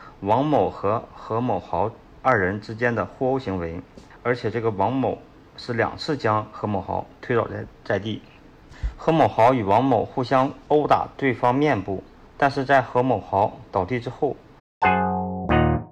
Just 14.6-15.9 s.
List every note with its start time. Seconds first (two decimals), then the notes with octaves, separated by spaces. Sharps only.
14.82 F#2 G#4 C5 F#5 G#5 A5
15.49 D#2 A#2 D#5 F#5 A#5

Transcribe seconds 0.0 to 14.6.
王某和何某豪二人之间的互殴行为，而且这个王某是两次将何某豪推倒在在地。何某豪与王某互相殴打对方面部，但是在何某豪倒地之后，